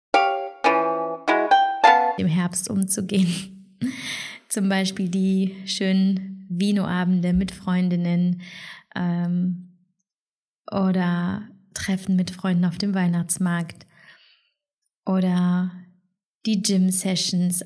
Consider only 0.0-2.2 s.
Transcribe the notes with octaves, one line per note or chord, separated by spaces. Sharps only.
G4 C#5 F5
E3 F3 C#4
G#3 E4 F#4
G5
B3 C#4 F5 A5